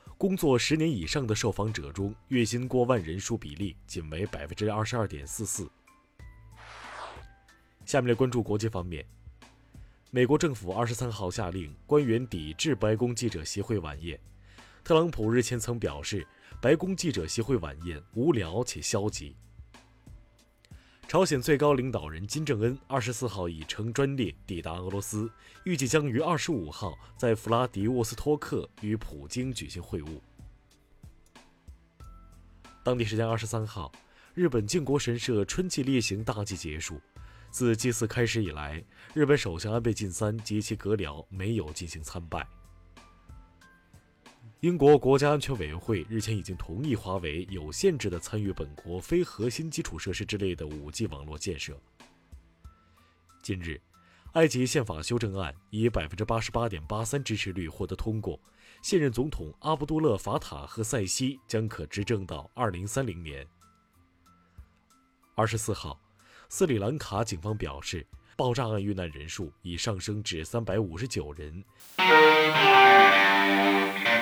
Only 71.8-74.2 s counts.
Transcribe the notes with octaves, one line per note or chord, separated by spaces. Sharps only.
F#3
D#3 A#4
C3
D3 G4
C3
A#2
G2
G2
A#2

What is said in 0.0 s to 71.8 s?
工作十年以上的受访者中，月薪过万人数比例仅为百分之二十二点四四。下面来关注国际方面，美国政府二十三号下令官员抵制白宫记者协会晚宴。特朗普日前曾表示，白宫记者协会晚宴无聊且消极。朝鲜最高领导人金正恩二十四号已乘专列抵达俄罗斯，预计将于二十五号在弗拉迪沃斯托克与普京举行会晤。当地时间二十三号，日本靖国神社春季例行大祭结束。自祭祀开始以来，日本首相安倍晋三及其阁僚没有进行参拜。英国国家安全委员会日前已经同意华为有限制地参与本国非核心基础设施之类的 5G 网络建设。近日，埃及宪法修正案以百分之八十八点八三支持率获得通过，现任总统阿卜杜勒法塔赫塞西将可执政到二零三零年。二十四号，斯里兰卡警方表示，爆炸案遇难人数已上升至三百五十九人，